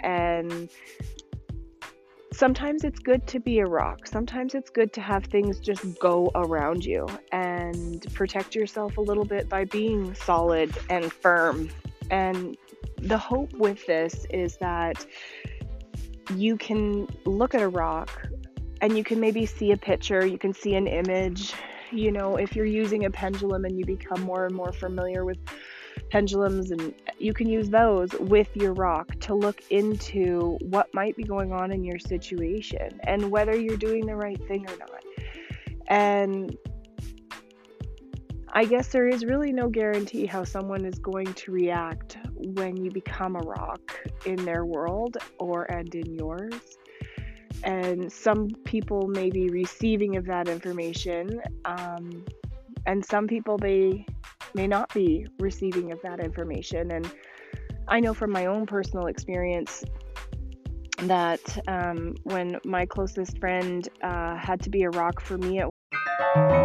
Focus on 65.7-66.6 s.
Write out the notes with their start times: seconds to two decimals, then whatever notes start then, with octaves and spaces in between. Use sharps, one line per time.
65.92 D#6 F#6 G6 C7 D7 E7
66.06 F5 A6 A#6
66.19 C#5 E5 F#5 A5
66.35 D#3
66.49 E2 C4 E4 D#5 C#7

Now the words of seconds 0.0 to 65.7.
And sometimes it's good to be a rock. Sometimes it's good to have things just go around you and protect yourself a little bit by being solid and firm. And the hope with this is that you can look at a rock and you can maybe see a picture, you can see an image. You know, if you're using a pendulum and you become more and more familiar with pendulums, and you can use those with your rock to look into what might be going on in your situation and whether you're doing the right thing or not. And I guess there is really no guarantee how someone is going to react when you become a rock in their world or and in yours. And some people may be receiving of that information um, and some people they may not be receiving of that information. And i know from my own personal experience that um, when my closest friend uh, had to be a rock for me at